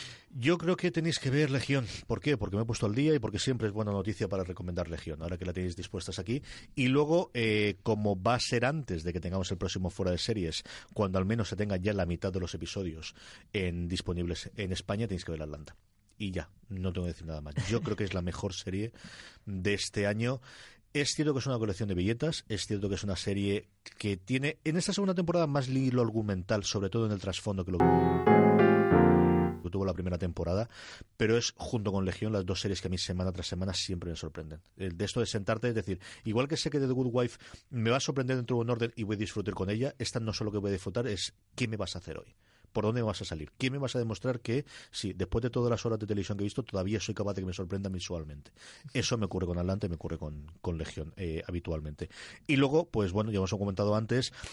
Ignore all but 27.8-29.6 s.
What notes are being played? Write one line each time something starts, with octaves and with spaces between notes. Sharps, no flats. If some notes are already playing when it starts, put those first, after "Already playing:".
Already playing: F2 C3 E3 F#4 G#4
A2 E3 G#3 C4 F#4 G#4
F4 G4
F2 D3 F3 A#3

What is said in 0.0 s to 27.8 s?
Yo creo que tenéis que ver Legión. ¿Por qué? Porque me he puesto al día y porque siempre es buena noticia para recomendar Legión, ahora que la tenéis dispuestas aquí. Y luego, eh, como va a ser antes de que tengamos el próximo fuera de series, cuando al menos se tenga ya la mitad de los episodios en en España, tenéis que ver Atlanta y ya, no tengo que decir nada más. Yo creo que es la mejor serie de este año. Es cierto que es una colección de billetas, es cierto que es una serie que tiene en esta segunda temporada más hilo argumental, sobre todo en el trasfondo que lo